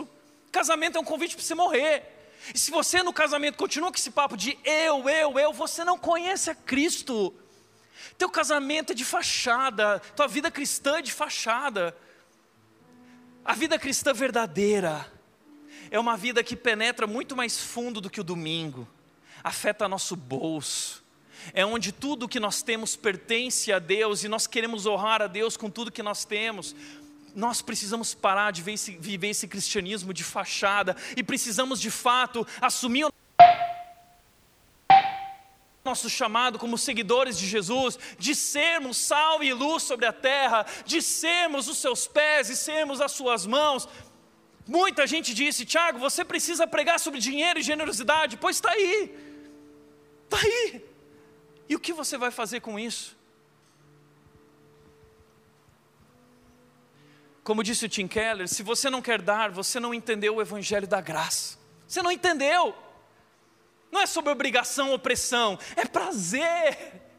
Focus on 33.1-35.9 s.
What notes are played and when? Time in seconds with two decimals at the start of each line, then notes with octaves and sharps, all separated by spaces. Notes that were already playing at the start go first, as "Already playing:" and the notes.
33.40 F5
34.90 G5